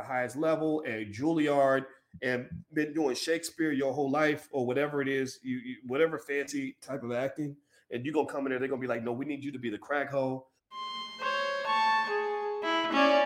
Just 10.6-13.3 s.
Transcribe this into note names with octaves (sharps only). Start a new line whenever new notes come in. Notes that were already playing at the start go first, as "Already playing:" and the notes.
C6
C5 C#5
A5 C#6
G#4
E4
C#4 D5